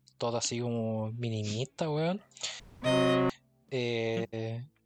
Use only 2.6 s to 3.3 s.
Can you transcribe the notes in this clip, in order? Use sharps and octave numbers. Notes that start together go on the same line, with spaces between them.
C3 F#3 D#5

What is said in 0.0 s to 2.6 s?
todo así como minimista, weón.